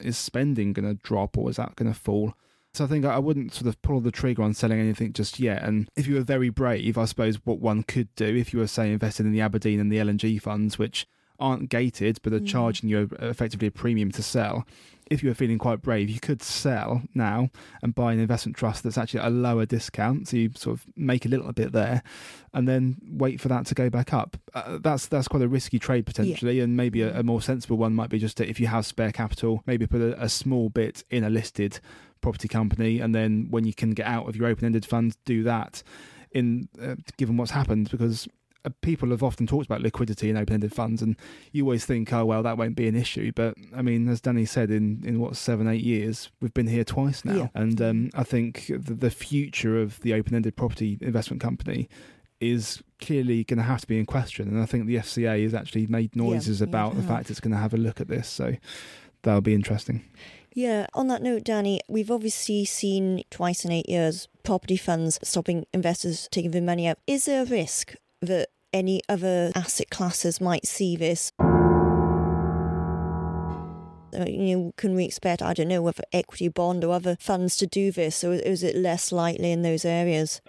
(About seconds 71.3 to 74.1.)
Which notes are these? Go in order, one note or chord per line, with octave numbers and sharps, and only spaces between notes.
E1 D2 F4